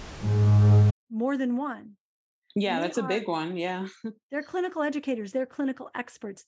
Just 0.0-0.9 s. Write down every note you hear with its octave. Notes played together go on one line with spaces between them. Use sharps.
G#2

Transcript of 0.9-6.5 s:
More than one yeah, that's are, a big one. Yeah. they're clinical educators, they're clinical experts.